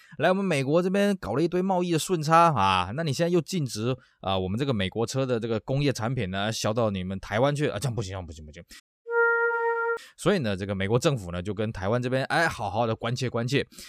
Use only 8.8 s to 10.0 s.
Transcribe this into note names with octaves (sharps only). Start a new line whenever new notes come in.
A#4
A#4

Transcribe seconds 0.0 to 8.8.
来我们美国这边。搞了一堆贸易的顺差啊，那你现在又禁止啊，我们这个美国车的这个工业产品呢销到你们台湾去啊，这样不行，这样不行，不行。